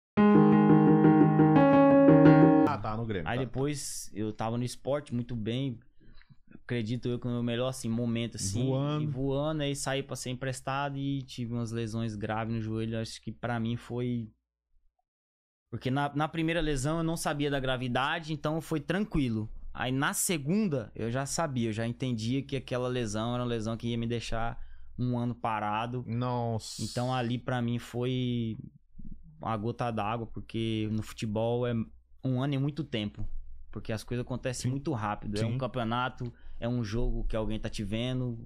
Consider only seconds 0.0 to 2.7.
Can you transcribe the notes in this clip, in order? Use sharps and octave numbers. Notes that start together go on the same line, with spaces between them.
G#3
D#3
G#3
D#3
D#3
D#3
D#3
D#3
C#4
C#4
C#4
D#3
D#3
D#3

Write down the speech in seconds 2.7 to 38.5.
Ah, tá, no Grêmio. Aí tá. depois eu tava no esporte muito bem. Acredito eu que o meu melhor assim, momento assim. Voando. E voando, aí saí pra ser emprestado e tive umas lesões graves no joelho. Acho que pra mim foi. Porque na, na primeira lesão eu não sabia da gravidade, então foi tranquilo. Aí na segunda eu já sabia, eu já entendia que aquela lesão era uma lesão que ia me deixar um ano parado. Nossa. Então ali pra mim foi uma gota d'água, porque no futebol é um ano é muito tempo. Porque as coisas acontecem Sim. muito rápido. É Sim. um campeonato, é um jogo que alguém tá te vendo.